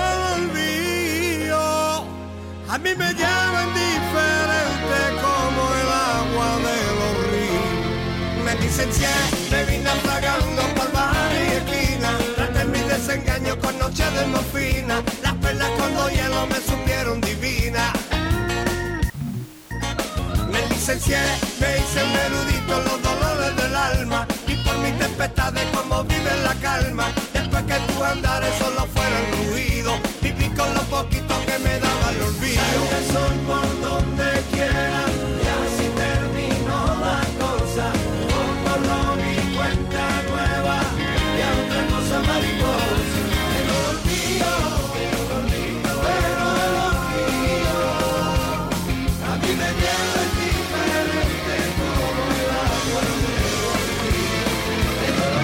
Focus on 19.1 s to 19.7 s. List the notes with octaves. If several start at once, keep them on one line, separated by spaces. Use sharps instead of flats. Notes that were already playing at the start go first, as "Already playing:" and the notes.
D3
A#3
G3
B2
D#4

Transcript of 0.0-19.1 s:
no olvido. A mí me lleva indiferente como el agua de los ríos. Me licencié, me vine apagando por bar y esquina. Traté mi desengaño con noche de morfina. Las perlas con dos hielos me supieron divina.